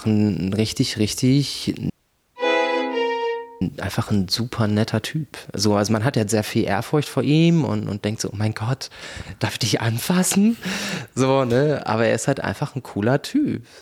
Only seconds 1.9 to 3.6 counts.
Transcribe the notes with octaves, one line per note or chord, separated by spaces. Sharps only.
C4 E4 G#4 B4
A#4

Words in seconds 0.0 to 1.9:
ein richtig, richtig,